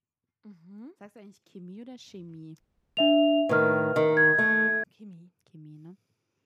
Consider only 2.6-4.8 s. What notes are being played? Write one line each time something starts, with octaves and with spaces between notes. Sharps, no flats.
D4 E5 F7
A2 D#3 B4 F6
D#3
G#6
A3